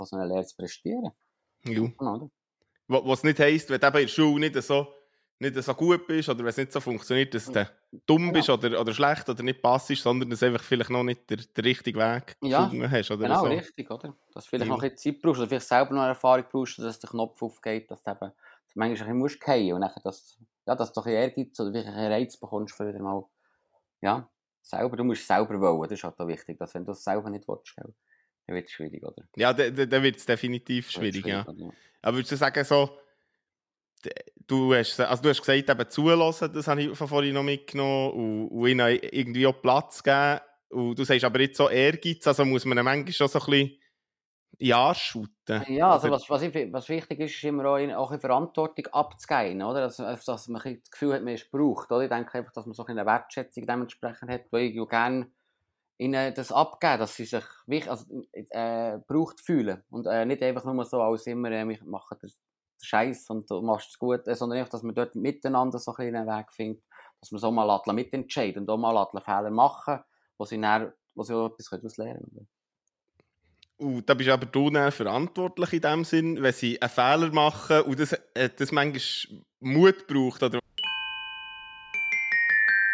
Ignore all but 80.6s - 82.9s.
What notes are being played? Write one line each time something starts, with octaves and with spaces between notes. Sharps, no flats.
F#7
A5 C6 G6 D#7
D7
C7
A#6
A6
G6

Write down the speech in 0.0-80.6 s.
auch so eine Lehre zu prestieren. Ja. Oder? Wa- Was nicht heisst, wenn du eben in der Schule nicht so, nicht so gut bist oder wenn es nicht so funktioniert, dass du dumm bist oder, oder schlecht oder nicht passst, sondern dass du einfach vielleicht noch nicht den, den richtigen Weg Ja, gefunden hast. Oder Genau, so. richtig, oder? Dass du vielleicht Ja. noch ein bisschen Zeit brauchst oder vielleicht selber noch eine Erfahrung brauchst, dass der Knopf aufgeht, dass du eben manchmal ein bisschen musst fallen und nachher das, ja, dass du ein bisschen Ehrgeiz oder vielleicht einen Reiz bekommst für wieder mal, ja, selber, du musst selber wollen, das ist halt auch wichtig, dass wenn du es selber nicht willst, dann wird es schwierig, oder? Ja, dann da, da wird es definitiv wird's schwierig, ja. oder? ja. Aber würdest du sagen, so, du hast, also du hast gesagt, eben zulassen, das habe ich von vorhin noch mitgenommen, und, und ihnen irgendwie auch Platz geben. Und du sagst aber jetzt so Ehrgeiz, also muss man manchmal schon so ein bisschen Arsch schütten. Ja, also was, was, ich, was wichtig ist, ist immer auch, auch in Verantwortung abzugeben, oder? Dass, dass man ein bisschen das Gefühl hat, man ist gebraucht, oder? Ich denke einfach, dass man so eine Wertschätzung dementsprechend hat, weil ich ja gerne ihnen das abgeben, dass sie sich wich- also, äh, gebraucht fühlen. Und äh, nicht einfach nur so als immer, äh, ich mache den, Scheiß und du machst es gut, äh, sondern einfach, dass man dort miteinander so ein einen Weg findet, dass man so mal lässt mitentscheiden und auch mal Fehler machen, wo sie dann, wo sie auch etwas daraus lernen können. Und da bist aber du dann verantwortlich in dem Sinn, wenn sie einen Fehler machen und das, äh, das manchmal Mut braucht, oder?